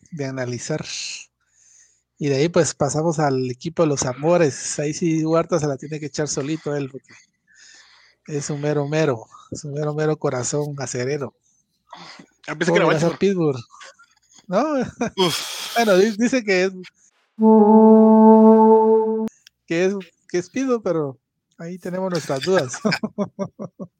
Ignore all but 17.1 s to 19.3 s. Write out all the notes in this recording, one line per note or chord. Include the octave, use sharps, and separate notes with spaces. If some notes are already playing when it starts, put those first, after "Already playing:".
A3
G#3
A3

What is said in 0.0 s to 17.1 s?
analizar. Y de ahí pues pasamos al equipo de los amores. Ahí sí Huerta se la tiene que echar solito él, porque es un mero mero, es un mero mero corazón acerero. A que era Pittsburgh. ¿No? bueno, dice que es,